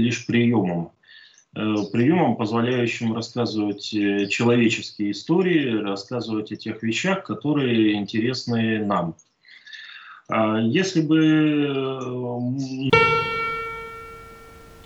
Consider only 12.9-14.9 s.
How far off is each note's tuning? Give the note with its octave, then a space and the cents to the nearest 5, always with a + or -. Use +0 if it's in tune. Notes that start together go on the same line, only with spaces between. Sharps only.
A#4 -45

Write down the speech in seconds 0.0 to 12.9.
лишь приемом. Э, приемом, позволяющим рассказывать э, человеческие истории, рассказывать о тех вещах, которые интересны нам. А если бы э,